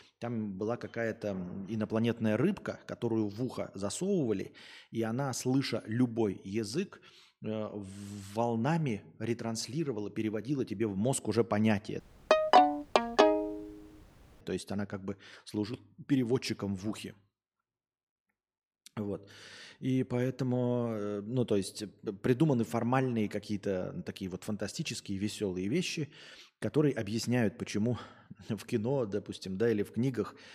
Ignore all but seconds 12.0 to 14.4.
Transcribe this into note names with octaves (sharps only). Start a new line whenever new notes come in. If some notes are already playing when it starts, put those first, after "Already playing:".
D#5
D4 F#5 B5
A#3
D#4 G#4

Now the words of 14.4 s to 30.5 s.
То есть она как бы служит переводчиком в ухе. Вот. И поэтому, э, ну, то есть придуманы формальные какие-то такие вот фантастические, веселые вещи, которые объясняют, почему в кино, допустим, да, или в книгах